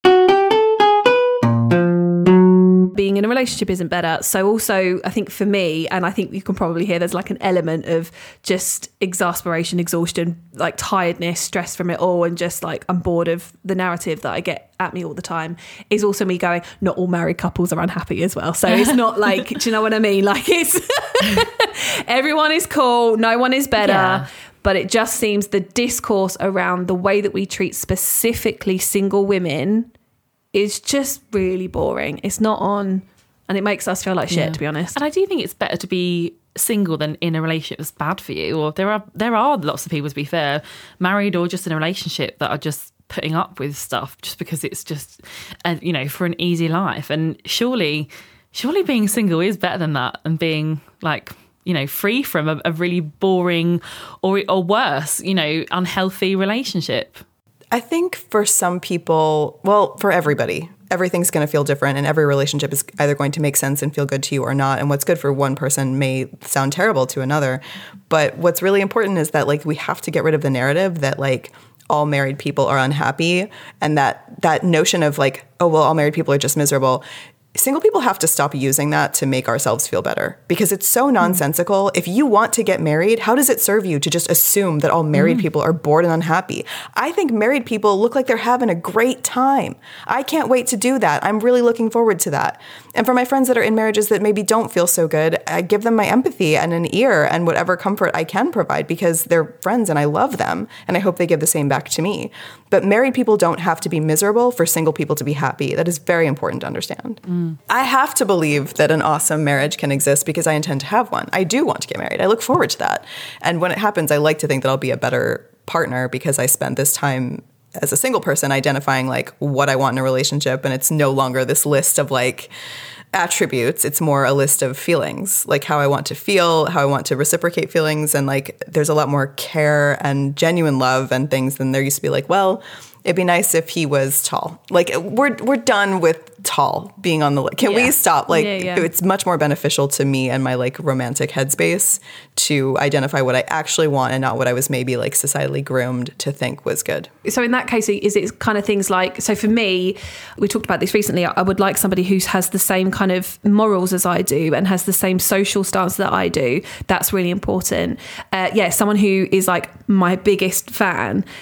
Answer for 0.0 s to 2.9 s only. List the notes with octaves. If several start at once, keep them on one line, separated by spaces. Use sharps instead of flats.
F#4
G4
A4
G#4
B4
A#2
F3
F#3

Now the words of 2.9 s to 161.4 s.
Being in a relationship isn't better. So also, I think for me, and I think you can probably hear there's like an element of just exasperation, exhaustion, like tiredness, stress from it all, and just like I'm bored of the narrative that I get at me all the time. Is also me going, not all married couples are unhappy as well. So it's not like, do you know what I mean? Like it's everyone is cool, no one is better. Yeah but it just seems the discourse around the way that we treat specifically single women is just really boring. It's not on, and it makes us feel like shit, yeah. to be honest. And I do think it's better to be single than in a relationship that's bad for you. Or there are there are lots of people, to be fair, married or just in a relationship that are just putting up with stuff just because it's just, uh, you know, for an easy life. And surely, surely being single is better than that, and being like you know, free from a, a really boring or or worse, you know, unhealthy relationship? I think for some people, well, for everybody, everything's going to feel different and every relationship is either going to make sense and feel good to you or not. And what's good for one person may sound terrible to another. But what's really important is that like we have to get rid of the narrative that like all married people are unhappy and that that notion of like oh well all married people are just miserable single people have to stop using that to make ourselves feel better because it's so mm-hmm. nonsensical. If you want to get married, how does it serve you to just assume that all married mm-hmm. people are bored and unhappy? I think married people look like they're having a great time. I can't wait to do that. I'm really looking forward to that. And for my friends that are in marriages that maybe don't feel so good, I give them my empathy and an ear and whatever comfort I can provide because they're friends and I love them and I hope they give the same back to me. But married people don't have to be miserable for single people to be happy. That is very important to understand. Mm. I have to believe that an awesome marriage can exist because I intend to have one. I do want to get married. I look forward to that. And when it happens, I like to think that I'll be a better partner because I spent this time as a single person identifying like what I want in a relationship and it's no longer this list of like attributes it's more a list of feelings like how i want to feel how i want to reciprocate feelings and like there's a lot more care and genuine love and things than there used to be like well it'd be nice if he was tall like we're we're done with tall being on the li- can Yeah. we stop like Yeah, yeah. it's much more beneficial to me and my like romantic headspace to identify what i actually want and not what i was maybe like societally groomed to think was good so in that case is it kind of things like so for me we talked about this recently i would like somebody who has the same kind of morals as i do and has the same social stance that i do that's really important uh, yeah someone who is like my biggest fan